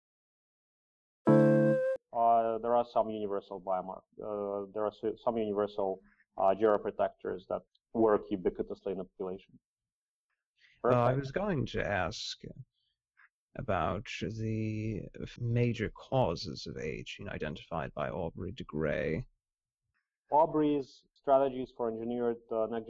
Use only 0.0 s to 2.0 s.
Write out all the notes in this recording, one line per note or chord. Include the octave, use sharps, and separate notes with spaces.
D3 A3 E4 C5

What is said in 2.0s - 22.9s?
uh, there are some universal biomarkers. Uh, there are some universal uh, geroprotectors that work ubiquitously in the population. Uh, I was going to ask about the major causes of aging identified by Aubrey de Grey. Aubrey's strategies for engineered uh,